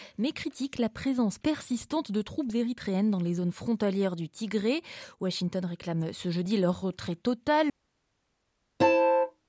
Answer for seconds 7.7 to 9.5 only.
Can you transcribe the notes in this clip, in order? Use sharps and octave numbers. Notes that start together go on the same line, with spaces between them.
E4 C5 A5